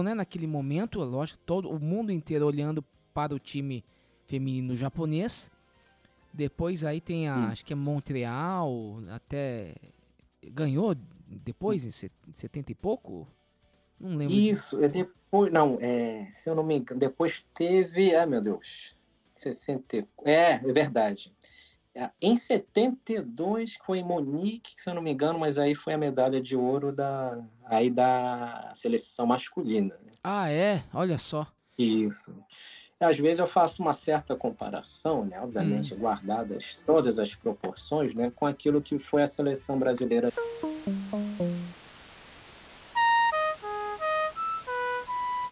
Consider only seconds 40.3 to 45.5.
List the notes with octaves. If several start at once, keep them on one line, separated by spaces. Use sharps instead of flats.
A#4
D#4
G3
G#3
F3
A#5
D#5
G#4
D#5
E6
B4
B5